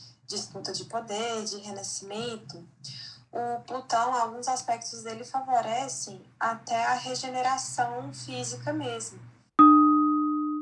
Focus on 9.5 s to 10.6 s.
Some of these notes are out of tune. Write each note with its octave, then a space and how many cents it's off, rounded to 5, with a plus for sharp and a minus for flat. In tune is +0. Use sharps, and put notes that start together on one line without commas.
D4 +35 D#6 +10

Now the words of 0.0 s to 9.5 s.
disputa de poder, de renascimento, o Plutão, alguns aspectos dele favorecem até a regeneração física mesmo.